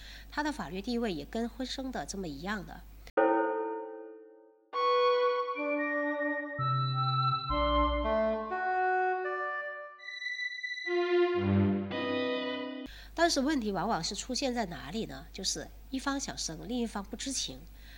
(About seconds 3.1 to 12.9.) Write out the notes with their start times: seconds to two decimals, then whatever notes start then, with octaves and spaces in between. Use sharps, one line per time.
3.17 D#4 E4 A4 C5 C#5 G5
4.74 B4 C#6
5.56 D4 D7
5.78 A#6
6.59 C3 E6
6.93 G5
7.49 A#1 D4 C6
8.04 A3
8.51 F#4
9.25 D5
9.97 B6
10.51 B6
10.84 F4
11.34 G2
11.92 C4 D4 E4 B4 D#5